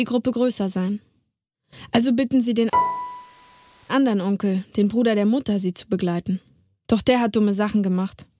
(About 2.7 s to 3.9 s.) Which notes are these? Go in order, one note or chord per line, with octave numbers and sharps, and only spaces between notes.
B5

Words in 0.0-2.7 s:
Gruppe größer sein. Also bitten sie den